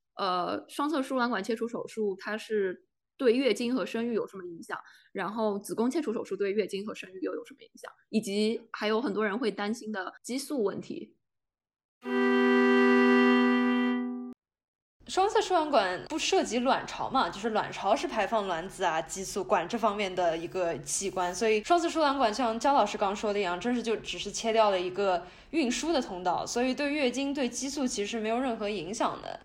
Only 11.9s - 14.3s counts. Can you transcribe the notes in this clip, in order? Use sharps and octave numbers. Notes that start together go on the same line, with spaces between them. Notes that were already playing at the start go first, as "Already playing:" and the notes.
B3 G4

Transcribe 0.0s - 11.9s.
呃，双侧输卵管切除手术，它是对月经和生育有什么影响？然后子宫切除手术对月经和生育又有什么影响？以及还有很多人会担心的激素问题。